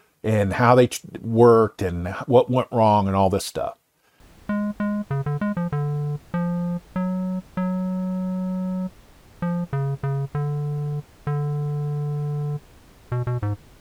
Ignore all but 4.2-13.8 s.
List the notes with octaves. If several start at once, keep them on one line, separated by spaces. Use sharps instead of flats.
G#3
G#3
C#3
D3
G#3
F3
D3
F3
F#3
F#3
F3
C#3
C#3
D3
D3
B2
B2
G#2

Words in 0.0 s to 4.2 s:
and how they ch- worked and what went wrong and all this stuff.